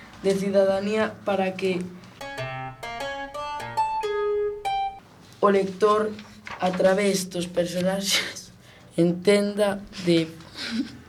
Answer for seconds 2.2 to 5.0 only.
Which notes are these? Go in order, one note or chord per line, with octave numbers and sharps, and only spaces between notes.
C#4
C3
A#3
C#4
D4
A#2
A5
G#4
G5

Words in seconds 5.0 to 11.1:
o lector a través dos personaxes entenda de